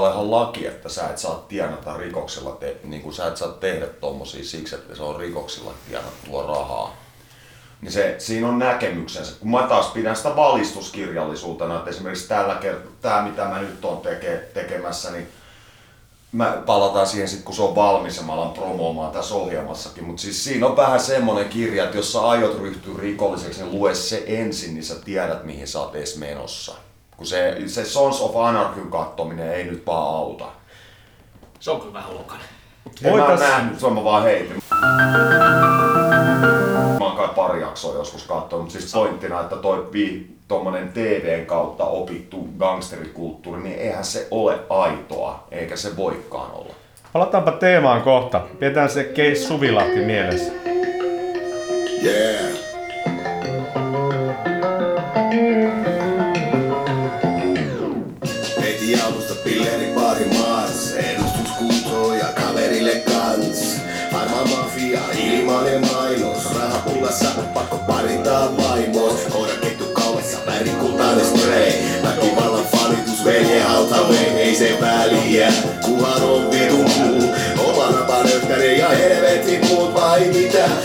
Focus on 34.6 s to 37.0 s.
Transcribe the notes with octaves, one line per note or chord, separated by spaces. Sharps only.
E6
C3 F6
C3 G6
A#3 F6
E3 G6
E6
C3 F6
C3 D6
A#3 D6
E3 E6
C3 G6
C3
A#3 F6
G3
C3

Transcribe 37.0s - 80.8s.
Mä oon kai pari jaksoa joskus katsonut, mutta siis pointtina, että toi vi, tommonen TVn kautta opittu gangsterikulttuuri, niin eihän se ole aitoa, eikä se voikaan olla. Palataanpa teemaan kohta. Pidetään se Keis Suvilahti mielessä. Yeah. Harmaa mafia, ilmainen mainos. Rahapullassa pakko paritaa vaimos Koirakettu kaulassa, värikultainen spray. Väkivallan fanitus, velje hauta vein Ei se väliä, kuhan on vitun muu Oma napa nökkäri ja helvetti muut vai mitä?